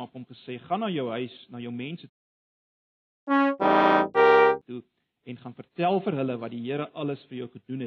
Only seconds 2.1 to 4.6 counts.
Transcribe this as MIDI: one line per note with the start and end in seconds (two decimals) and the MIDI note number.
3.28 3.49 61
3.61 4.01 33
3.61 4.01 40
3.61 4.01 55
3.61 4.01 63
4.16 4.52 37
4.16 4.52 67
4.16 4.52 70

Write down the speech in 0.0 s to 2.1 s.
maar hom gesê: "Gaan na jou huis, na jou mense